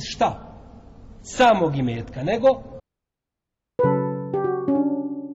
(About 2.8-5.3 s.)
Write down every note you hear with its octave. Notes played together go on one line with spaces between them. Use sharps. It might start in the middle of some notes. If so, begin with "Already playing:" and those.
B4
C#3 F#3 C#4 A4
G4
F#4
C#4
D4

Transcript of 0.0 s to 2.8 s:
šta? Samog imetka, nego